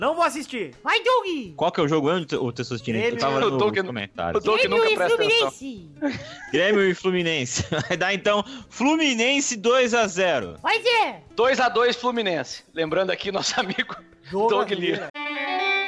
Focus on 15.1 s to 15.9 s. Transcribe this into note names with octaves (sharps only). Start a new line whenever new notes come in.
D4
D4
C#4
F#4
G4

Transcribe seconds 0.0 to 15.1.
Não vou assistir. Vai, Doug! Qual que é o jogo antes, o? Eu Grêmio. tava Eu no tô que- comentário. Doug Grêmio nunca e. Fluminense! Grêmio e Fluminense. Vai dar então Fluminense 2 a 0 Vai, Zé! 2x2 Fluminense. Lembrando aqui nosso amigo Jogo Doug Lira, Lira.